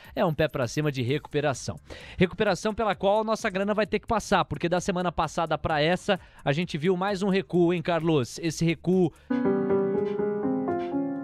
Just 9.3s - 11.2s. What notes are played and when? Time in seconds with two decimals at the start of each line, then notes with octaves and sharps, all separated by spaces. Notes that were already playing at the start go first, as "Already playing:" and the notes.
Already playing: B3 C#4
9.45 G3
9.70 G3
9.94 G#3
10.19 G#3
10.43 C4
10.68 F4
10.92 C#4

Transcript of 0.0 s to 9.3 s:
É um pé pra cima de recuperação. Recuperação pela qual a nossa grana vai ter que passar, porque da semana passada para essa, a gente viu mais um recuo, hein, Carlos? Esse recuo